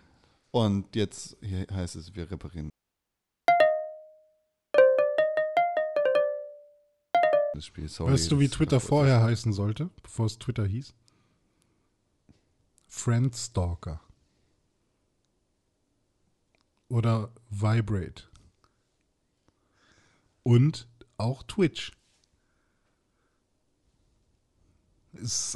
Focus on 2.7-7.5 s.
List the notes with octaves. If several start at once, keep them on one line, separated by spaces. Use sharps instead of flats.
F5
D#5
D5
C5
D5
D#5
D#5
F5
D#5
D5
C5
D5
F5
D#5
D5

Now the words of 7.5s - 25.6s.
das Spiel. Sorry. Weißt du, wie Twitter vorher heißen sollte, bevor es Twitter hieß? Friendstalker. Oder Vibrate. Und auch Twitch. Ist